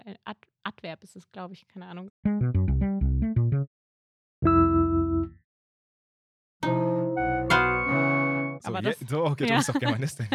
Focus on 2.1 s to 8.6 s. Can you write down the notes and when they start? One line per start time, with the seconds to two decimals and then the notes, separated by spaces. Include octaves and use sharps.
2.25 G#3
2.41 B2
2.54 F#2
2.68 C2
2.81 G3
3.01 C2
3.22 A3
3.36 A#2
3.52 C#3
4.42 C2 F2 E4 E6
6.63 C3 F3 D#4 E4 C5
7.17 B1 F#5
7.50 B3 F#4 C5 F5 C#6
7.85 C#3 E3 C#4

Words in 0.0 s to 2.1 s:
ein Ad Adverb ist es, glaube ich, keine Ahnung.